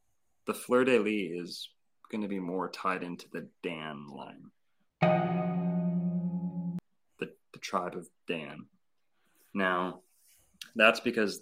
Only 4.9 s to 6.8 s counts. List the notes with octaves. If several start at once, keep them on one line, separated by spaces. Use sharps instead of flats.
F#2 F3 D#5 F#5